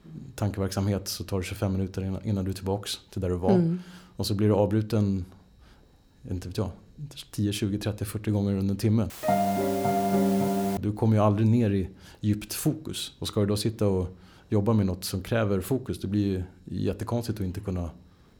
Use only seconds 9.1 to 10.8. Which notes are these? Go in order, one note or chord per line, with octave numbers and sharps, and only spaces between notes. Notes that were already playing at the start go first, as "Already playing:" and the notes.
D#5
G2 F5
G3 C#4
G2 F5
G3 C#4
G2